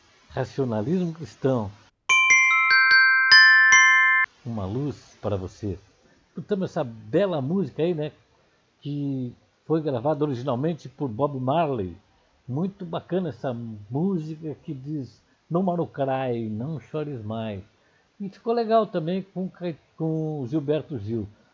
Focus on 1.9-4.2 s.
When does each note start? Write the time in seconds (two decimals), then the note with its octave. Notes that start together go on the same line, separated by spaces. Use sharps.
2.09 C6 D7
2.30 C7
2.51 E6
2.71 G6
2.91 G6
3.32 C6 A6
3.72 C6 C7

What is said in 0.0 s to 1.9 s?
Racionalismo Cristão,